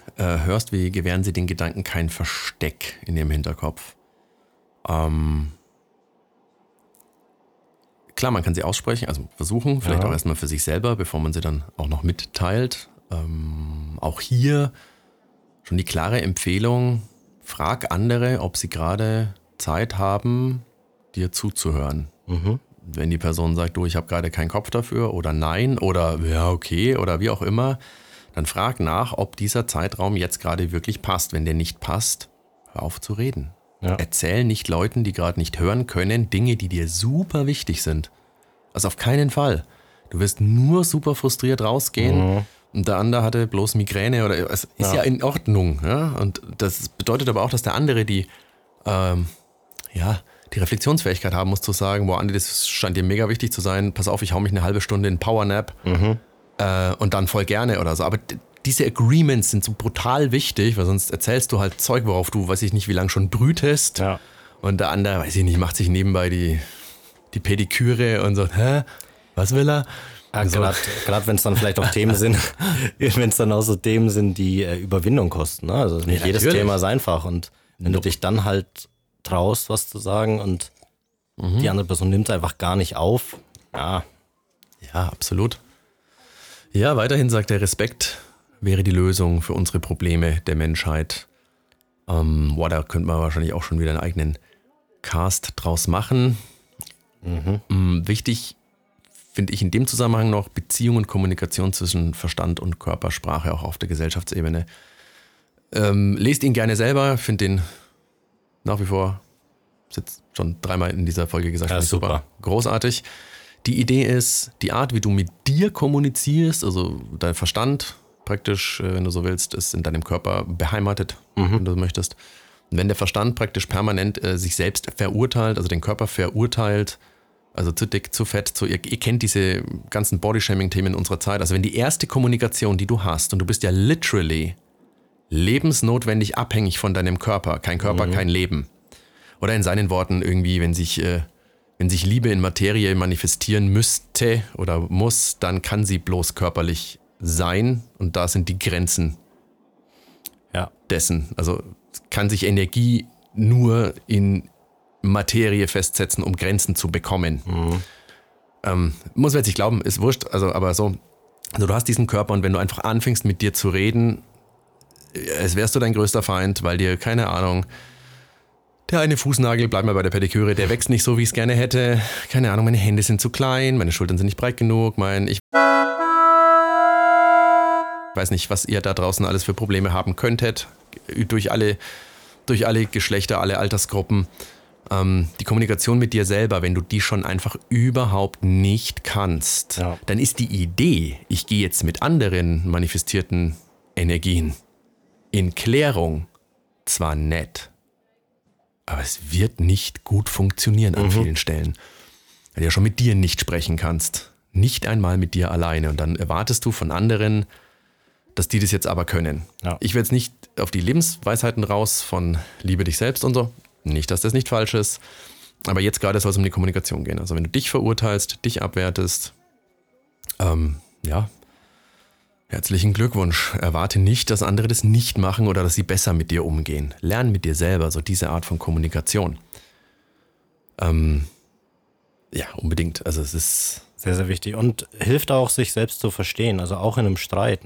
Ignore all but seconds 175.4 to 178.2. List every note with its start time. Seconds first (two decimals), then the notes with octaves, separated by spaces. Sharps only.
175.54 C#4 B4 E5
175.99 E4 E5
176.67 F5